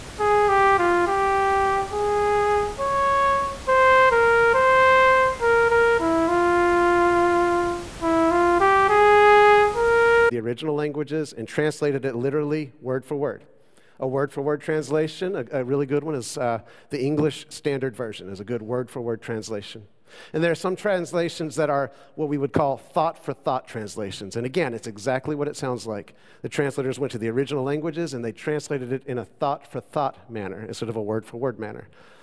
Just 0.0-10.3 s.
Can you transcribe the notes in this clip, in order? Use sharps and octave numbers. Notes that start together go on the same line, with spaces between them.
G#4
G4
F4
G4
G#4
C#5
C5
A#4
C5
A#4
A#4
E4
F4
E4
F4
G4
G#4
A#4